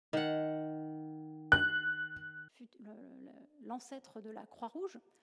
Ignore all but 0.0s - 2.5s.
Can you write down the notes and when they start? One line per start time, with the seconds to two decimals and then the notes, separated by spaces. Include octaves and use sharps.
0.13 D#3 F#5
1.52 F#6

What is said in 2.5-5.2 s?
l'ancêtre de la Croix-Rouge,